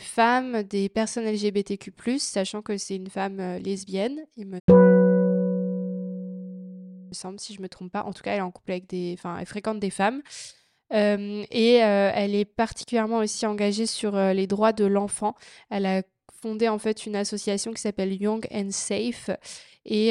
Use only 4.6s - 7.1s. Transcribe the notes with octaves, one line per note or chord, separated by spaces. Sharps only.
F#3 B4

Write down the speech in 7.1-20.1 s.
semble, si je me trompe pas. En tout cas, elle est en couple avec des... Enfin, elle fréquente des femmes. Euh, et elle est particulièrement aussi engagée sur les droits de l'enfant. Elle a fondé en fait une association qui s'appelle Young and Safe. Et